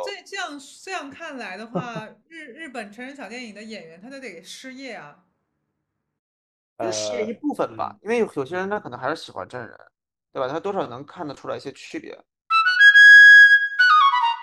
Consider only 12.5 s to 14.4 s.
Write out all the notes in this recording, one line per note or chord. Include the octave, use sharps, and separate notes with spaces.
E6
F#6
G#6
G#6
F#6
D#6
C#6
B5
A#5